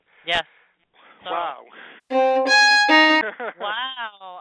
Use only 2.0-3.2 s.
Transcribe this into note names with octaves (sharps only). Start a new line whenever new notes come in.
C4
G#5
D#4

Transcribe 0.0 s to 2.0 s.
Yes. So, wow.